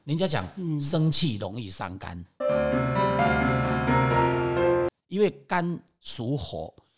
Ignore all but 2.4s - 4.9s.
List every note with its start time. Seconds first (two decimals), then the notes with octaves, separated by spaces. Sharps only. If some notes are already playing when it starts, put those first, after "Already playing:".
Already playing: C4 D5
2.49 D2
2.72 C3
2.95 G3
3.19 D2 F5
3.41 C3
3.65 D2
3.87 C3 A#4
4.10 F2 A#4
4.33 F2
4.56 F3 C5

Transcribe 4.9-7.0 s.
因为肝属火，